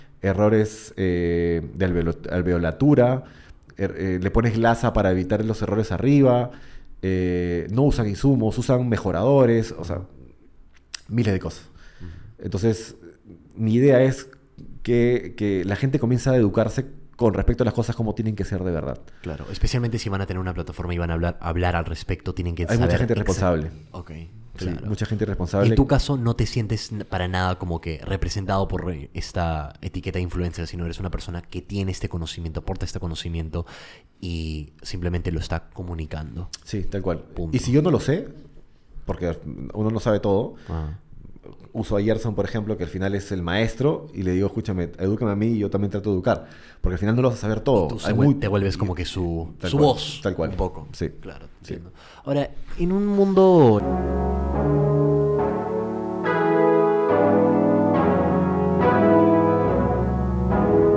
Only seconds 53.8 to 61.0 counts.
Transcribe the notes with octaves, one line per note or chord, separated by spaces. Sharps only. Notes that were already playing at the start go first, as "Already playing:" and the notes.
Already playing: C#2 C#3 F#3
D2 D3 G#3
A2 F#3 A3
E3 A3 E4 G#4 B4
G#2 E3 B3 D4
E2 C#3 F#3 C#4
G#2 E3 B3 E4 B4
C#2 B2 F#3
A1 G#2 E3 G#3 B3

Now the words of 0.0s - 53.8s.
errores eh, de alveolatura, er- eh, le pones glasa para evitar los errores arriba, eh, no usan insumos, usan mejoradores, o sea, miles de cosas. Entonces, mi idea es que, que la gente comience a educarse con respecto a las cosas como tienen que ser de verdad. Claro. Especialmente si van a tener una plataforma y van a hablar, hablar al respecto, tienen que Hay saber... mucha gente responsable. Ok. Sí, Claro. mucha gente responsable. En tu caso no te sientes para nada como que representado por esta etiqueta de influencer, sino eres una persona que tiene este conocimiento, aporta este conocimiento y simplemente lo está comunicando. Sí, tal cual. Punto. Y si yo no lo sé, porque uno no sabe todo, uso a Gerson, por ejemplo, que al final es el maestro, y le digo, escúchame, edúcame a mí y yo también trato de educar. Porque al final no lo vas a saber todo. Tú se Hay vuel- muy- te vuelves como que su, Tal su cual, voz. tal cual. Un poco. Sí. Claro, Sí. Ahora, en un mundo